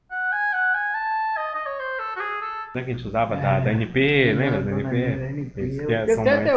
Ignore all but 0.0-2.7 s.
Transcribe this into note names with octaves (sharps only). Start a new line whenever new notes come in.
F#5
G#5
F#5
G#5
A5
D#5
D#5
C#5
C5
A4
F#4
G#4
A4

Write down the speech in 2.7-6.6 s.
né, que a gente usava é, da, da NP, lembra da NP? NP. Eu, até, mais... até